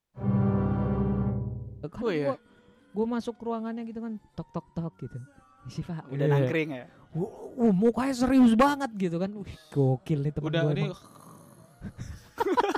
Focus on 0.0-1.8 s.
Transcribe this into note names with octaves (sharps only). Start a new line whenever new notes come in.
C#2 G#2 B2 G3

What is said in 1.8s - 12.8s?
Kan Oh, iya? gua, gua masuk ruangannya gitu kan tok tok tok gitu. Isi Pak. Udah Iya. nangkring ya. Wah, wah, mukanya serius banget gitu kan. Wih, gokil nih temen Udah gua. ini.